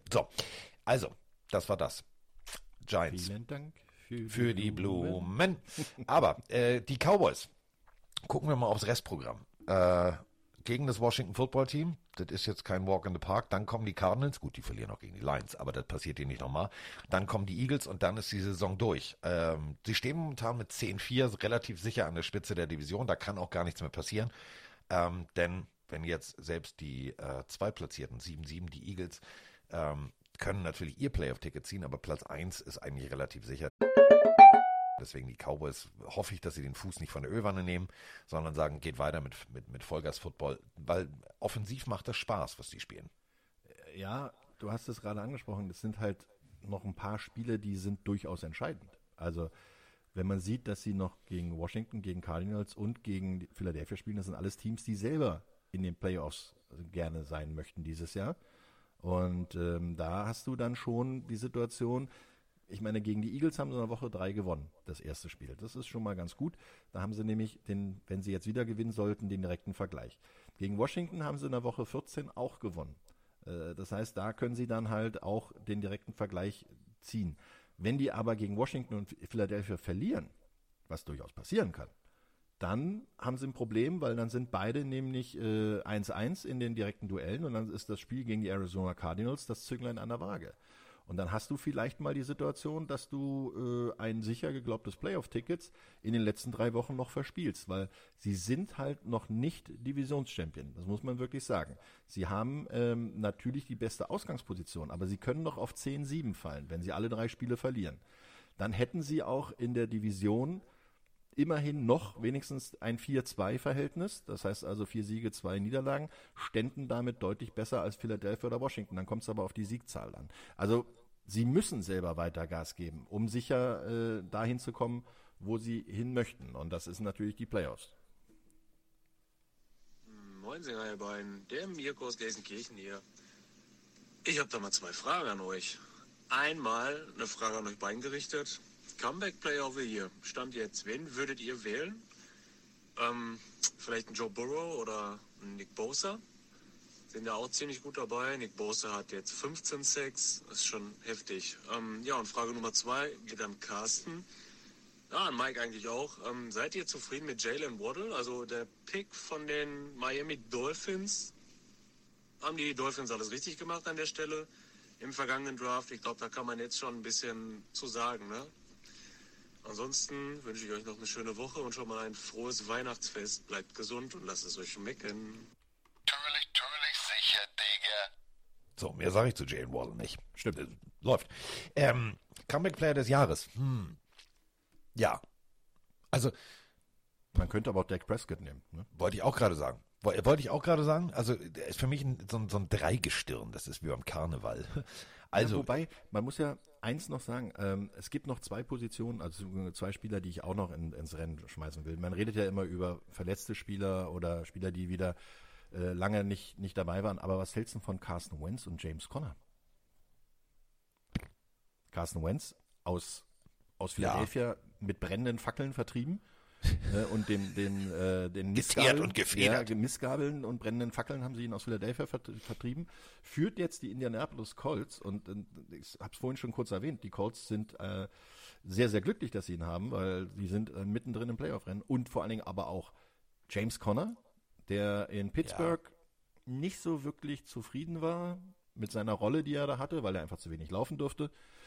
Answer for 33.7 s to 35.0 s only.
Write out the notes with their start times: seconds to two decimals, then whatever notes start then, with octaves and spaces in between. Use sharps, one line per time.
33.81 C5
33.97 C#5
34.10 D5
34.25 E5
34.38 G5
34.53 F#5